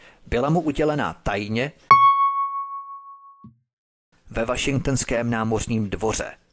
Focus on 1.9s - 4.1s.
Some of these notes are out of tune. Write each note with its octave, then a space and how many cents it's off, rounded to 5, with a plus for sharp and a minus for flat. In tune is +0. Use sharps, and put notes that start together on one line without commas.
C#6 +0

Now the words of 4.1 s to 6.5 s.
ve Washingtonském námořním dvoře,